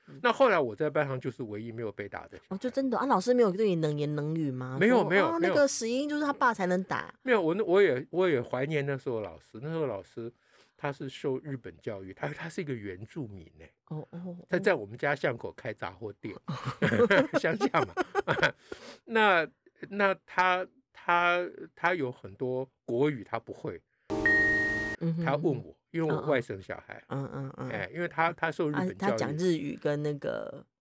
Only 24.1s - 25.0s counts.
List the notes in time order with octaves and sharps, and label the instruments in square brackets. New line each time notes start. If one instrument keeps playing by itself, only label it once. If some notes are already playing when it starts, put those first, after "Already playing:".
Already playing: [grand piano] A2 A3 D#4 G4
[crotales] A#6